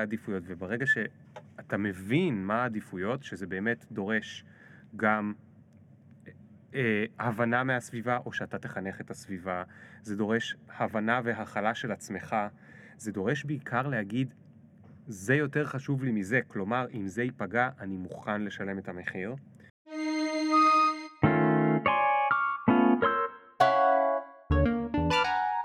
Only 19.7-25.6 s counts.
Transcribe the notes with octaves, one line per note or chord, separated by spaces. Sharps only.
D#4 C7
D#6
D#3 A3 C#4 F4
C#5 D5 G#5 C6
C#6 D6 F6
A3 B3 C#4 F4
A#4 C#5 C6 E6 G6
C#4 E4 F5 F#5
D#2 D3 C#5
A#3
E2 D4
B4 A5 B5 D6 F6
F#5 G#5 A#5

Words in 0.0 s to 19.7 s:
העדיפויות, וברגע שאתה מבין מה העדיפויות, שזה באמת דורש גם אה, הבנה מהסביבה, או שאתה תחנך את הסביבה, זה דורש הבנה והכלה של עצמך, זה דורש בעיקר להגיד, זה יותר חשוב לי מזה, כלומר, אם זה ייפגע, אני מוכן לשלם את המחיר.